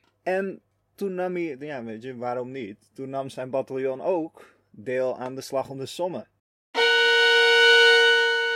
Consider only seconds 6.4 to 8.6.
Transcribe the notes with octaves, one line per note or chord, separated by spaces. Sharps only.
A#4 F#5